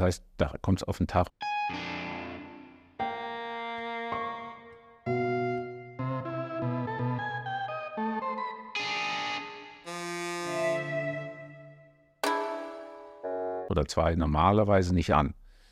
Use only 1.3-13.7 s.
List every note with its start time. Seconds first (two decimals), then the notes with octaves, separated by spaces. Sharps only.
1.42 G#5
1.70 F2 D4
3.00 A#3 G5
4.12 C#6
5.06 B2 F5
5.99 C3
6.25 E4
6.62 B2
6.87 A4
6.99 B2
7.19 G#5
7.46 G5
7.68 D#5
7.97 A3
8.22 C5
8.38 B5
8.76 D4 G#4
9.87 F3
10.43 D3 E5
12.24 D4 E4 G#4
13.23 F#2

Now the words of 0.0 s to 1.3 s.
heißt, da kommt es auf einen Tag